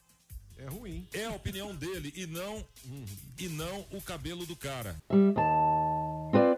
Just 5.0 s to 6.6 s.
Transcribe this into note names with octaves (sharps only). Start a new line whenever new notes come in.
G3 E5
D#2 A5
C4 F4 B4 D5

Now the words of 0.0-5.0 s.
É ruim. É a opinião dele e não e não o cabelo do cara.